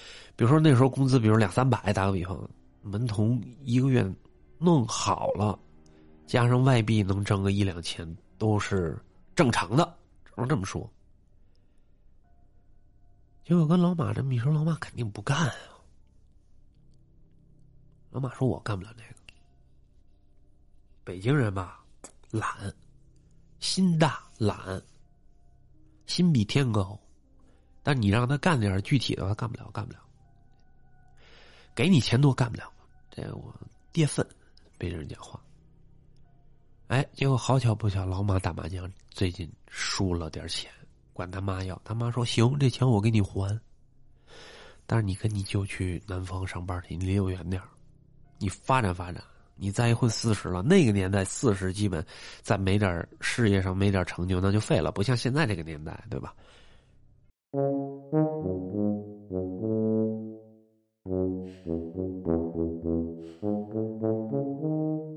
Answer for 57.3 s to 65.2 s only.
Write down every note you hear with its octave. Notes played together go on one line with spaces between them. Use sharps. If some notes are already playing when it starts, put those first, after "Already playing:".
C#3
D#3
F#2
G#2
F#2
A2
F#2
E2
F#2
E2
E2
E2
G#2
A2
A2
C#3
D#3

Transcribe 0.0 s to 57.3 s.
比如说那时候工资，比如两三百，打个比方，门童一个月弄好了，加上外币能挣个一两千，都是正常的，只能这么说。结果跟老马这么一说，老马肯定不干啊。老马说：“我干不了这个。北京人吧，懒，心大懒，心比天高。”但你让他干点具体的，他干不了，干不了。给你钱多干不了，这我跌份，被人讲话。哎，结果好巧不巧，老马打麻将最近输了点钱，管他妈要，他妈说行，这钱我给你还。但是你跟你舅去南方上班去，你离我远点你发展发展，你再一混四十了，那个年代四十基本再没点事业上没点成就，那就废了，不像现在这个年代，对吧？